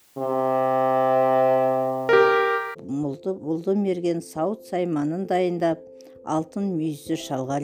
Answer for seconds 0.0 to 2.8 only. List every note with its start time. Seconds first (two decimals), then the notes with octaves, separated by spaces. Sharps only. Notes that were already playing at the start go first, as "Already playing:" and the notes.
0.18 C3
2.09 G4 A#4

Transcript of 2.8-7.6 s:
мұлды бұлды мерген сауыт сайманын дайындап алтын мүйізді шалға